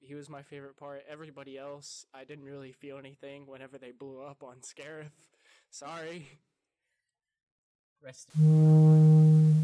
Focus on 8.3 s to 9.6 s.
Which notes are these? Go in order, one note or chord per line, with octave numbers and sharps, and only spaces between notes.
D#3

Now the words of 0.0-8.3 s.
he was my favorite part. Everybody else, I didn't really feel anything whenever they blew up on Scarif. Sorry. Rest